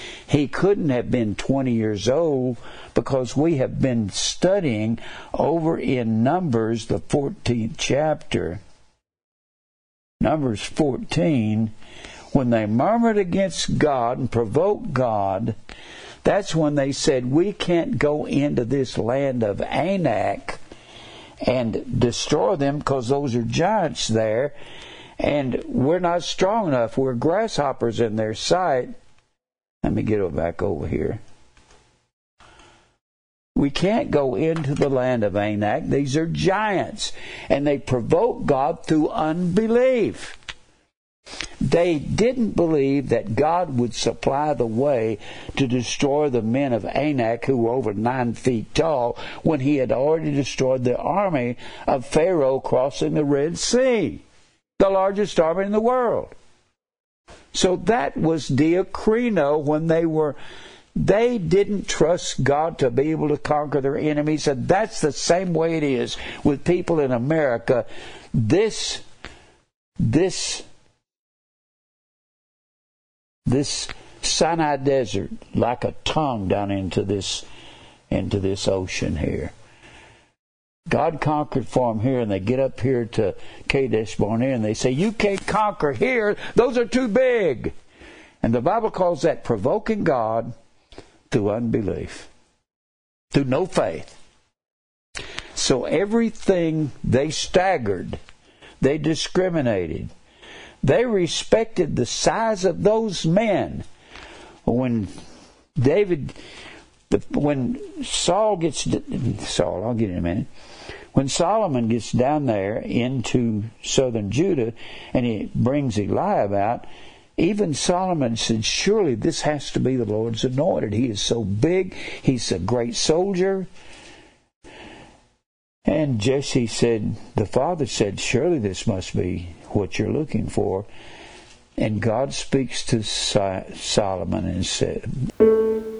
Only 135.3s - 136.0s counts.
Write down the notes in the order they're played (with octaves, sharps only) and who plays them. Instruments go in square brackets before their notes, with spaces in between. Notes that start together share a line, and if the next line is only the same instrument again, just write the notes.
[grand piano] A3